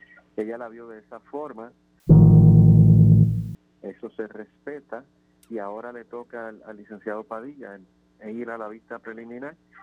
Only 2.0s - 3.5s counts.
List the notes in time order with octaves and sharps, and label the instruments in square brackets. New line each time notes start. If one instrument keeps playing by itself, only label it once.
[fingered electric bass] A1 D#3 F3